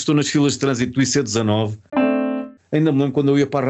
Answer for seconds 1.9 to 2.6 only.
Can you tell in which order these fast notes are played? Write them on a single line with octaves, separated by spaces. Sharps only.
D4 C4 A3